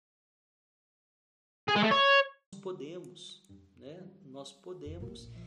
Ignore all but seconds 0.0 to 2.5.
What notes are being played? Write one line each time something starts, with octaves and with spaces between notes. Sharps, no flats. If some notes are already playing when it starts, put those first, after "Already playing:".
G#4
G#3
A3
C#5